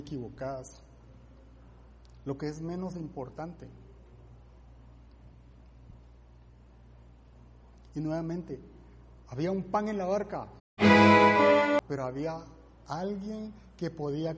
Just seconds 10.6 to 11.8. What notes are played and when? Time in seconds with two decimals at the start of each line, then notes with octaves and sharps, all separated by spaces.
10.81 G#2 G#3 E4 G#4 B4
11.36 D4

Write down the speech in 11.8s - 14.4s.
pero había alguien que podía